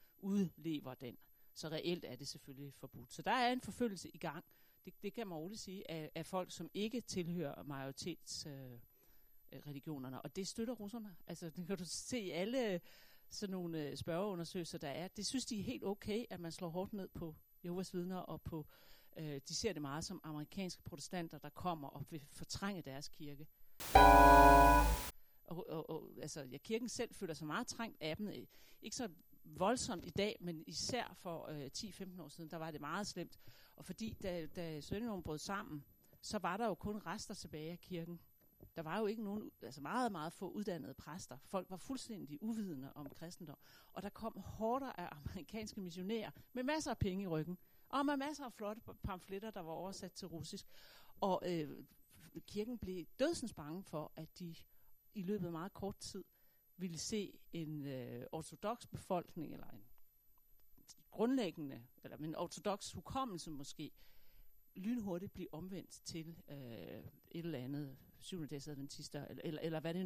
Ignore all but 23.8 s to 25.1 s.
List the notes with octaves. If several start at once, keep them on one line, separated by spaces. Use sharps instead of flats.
G#1 C#3 D4 B4 G5 G#5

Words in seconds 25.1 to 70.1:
Og, og, og altså, ja, kirken selv føler sig meget trængt af dem. Ikke så voldsomt i dag, men især for øh, 10-15 år siden, der var det meget slemt. Og fordi da, da Sønderjylland brød sammen, så var der jo kun rester tilbage af kirken. Der var jo ikke nogen, altså meget, meget få uddannede præster. Folk var fuldstændig uvidende om kristendom. Og der kom hårder af amerikanske missionærer med masser af penge i ryggen. Og med masser af flotte pamfletter, der var oversat til russisk. Og øh, kirken blev dødsens bange for, at de i løbet af meget kort tid ville se en øh, ortodox befolkning, eller en grundlæggende, eller en ortodox hukommelse måske, lynhurtigt blive omvendt til øh, et eller andet syvende adventister, eller, eller, eller hvad det